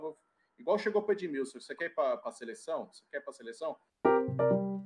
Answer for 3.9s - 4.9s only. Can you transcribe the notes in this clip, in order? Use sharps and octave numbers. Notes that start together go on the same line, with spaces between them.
C4 G4 A#4
C3
A#4 D5
G3